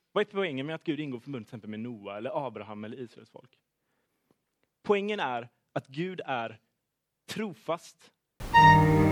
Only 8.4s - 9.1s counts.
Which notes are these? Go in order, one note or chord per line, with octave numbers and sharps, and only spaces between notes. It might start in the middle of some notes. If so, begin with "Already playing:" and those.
G2 D#3 A#5